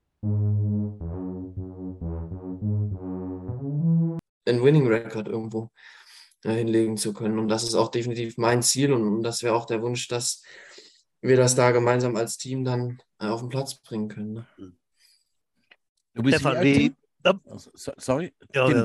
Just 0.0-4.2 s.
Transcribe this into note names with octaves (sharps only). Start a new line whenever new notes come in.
G#2
E2
F#2
F#2
E2
F#2
G#2
F#2
B2
C#3
D3
E3